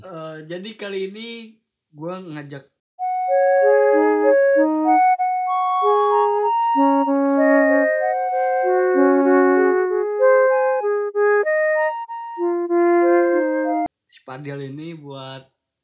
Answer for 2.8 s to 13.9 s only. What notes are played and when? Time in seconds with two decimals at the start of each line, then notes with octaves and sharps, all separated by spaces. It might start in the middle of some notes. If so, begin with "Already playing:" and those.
2.98 F#5
3.30 C#5
3.61 G#4
3.92 D#4
4.24 C#5
4.54 D#4
4.86 F#5
5.17 F#5
5.48 C#6
5.81 G#4
6.11 A#5
6.42 A#5
6.74 C#4
7.05 C#4
7.37 D#5
7.68 C5
7.99 F#5
8.31 C5
8.63 F#4
8.94 C#4
9.25 F#4
9.56 G#4
9.87 G#4
10.19 C5
10.50 G#5
10.82 G#4
11.13 G#4
11.45 D#5
11.76 A#5
12.08 A#5
12.39 F4
12.70 F4
13.01 C5
13.32 D#4
13.64 F5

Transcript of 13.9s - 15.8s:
si Padil ini buat